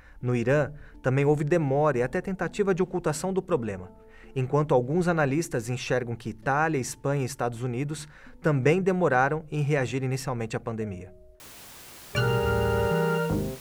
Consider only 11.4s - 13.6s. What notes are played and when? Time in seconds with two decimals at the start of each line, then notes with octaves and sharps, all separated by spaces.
12.15 A1 B2 G3 G#4 A#4 D5 F6 F#6
12.42 D1 A1
12.91 E3
13.30 G#1 D#2 G#2 C3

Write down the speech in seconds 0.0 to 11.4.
No Irã, também houve demora e até tentativa de ocultação do problema enquanto alguns analistas enxergam que Itália, Espanha e Estados Unidos também demoraram em reagir inicialmente à pandemia.